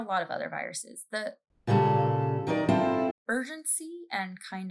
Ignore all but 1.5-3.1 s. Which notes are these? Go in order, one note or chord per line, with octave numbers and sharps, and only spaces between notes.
A#2 C#3 G3 A#3 A4
D#3 D#4 A#4 D5
C4 E4 F4 A4 C5